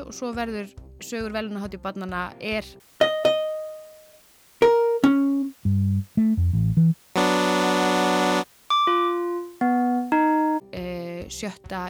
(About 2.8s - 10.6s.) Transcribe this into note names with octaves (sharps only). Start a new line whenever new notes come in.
D#5
D#5
A#4
C#4
G2
A3
F2
A1
E3
F#3 B3 D4
D6
F4
B3
D#4